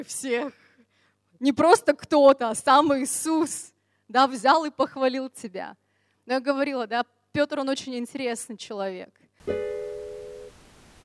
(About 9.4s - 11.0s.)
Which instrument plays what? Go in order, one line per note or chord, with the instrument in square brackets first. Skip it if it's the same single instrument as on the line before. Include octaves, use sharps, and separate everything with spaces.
[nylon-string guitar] G#4 B4 D5